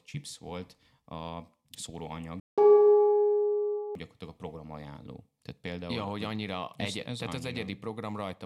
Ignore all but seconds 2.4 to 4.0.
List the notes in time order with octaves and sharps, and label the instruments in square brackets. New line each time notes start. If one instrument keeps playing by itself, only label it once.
[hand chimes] G#4 G#5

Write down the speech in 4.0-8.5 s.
gyakorlatilag a programajánló. Tehát például... Ja, hogy annyira, ez, egy, ez tehát annyira, az egyedi program rajta